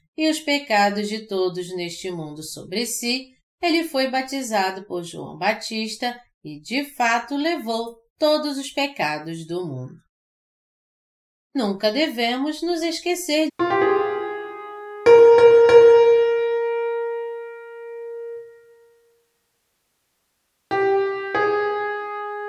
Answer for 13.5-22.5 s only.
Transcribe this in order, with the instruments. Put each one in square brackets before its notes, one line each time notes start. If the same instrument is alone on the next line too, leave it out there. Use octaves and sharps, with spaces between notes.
[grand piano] F4
G4
G#4
A#4
A#4
A#4
G4
G#4